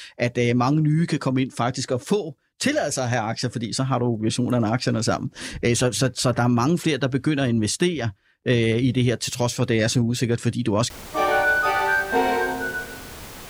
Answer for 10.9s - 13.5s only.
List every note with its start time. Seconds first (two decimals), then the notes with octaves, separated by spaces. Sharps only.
11.14 D#4 F#4 A4 D5 G5 D6
11.31 F#6
11.46 F#6
11.63 G4 D5 F#5 A5 D#6
11.75 F#6
11.87 G6
12.12 A3 C4 F#4 A#4 F#5 G6
12.61 F#6